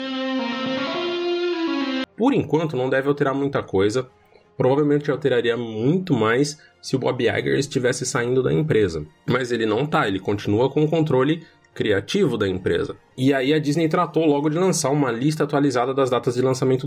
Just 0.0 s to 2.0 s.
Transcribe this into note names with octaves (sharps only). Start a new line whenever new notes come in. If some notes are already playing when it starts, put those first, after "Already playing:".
Already playing: C4
A#3
C4
C4
C#4
E4
F4
E4
C#4
C4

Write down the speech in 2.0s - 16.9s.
Por enquanto, não deve alterar muita coisa. Provavelmente alteraria muito mais se o Bob Iger estivesse saindo da empresa. Mas ele não tá, ele continua com o controle criativo da empresa. E aí a Disney tratou logo de lançar uma lista atualizada das datas de lançamento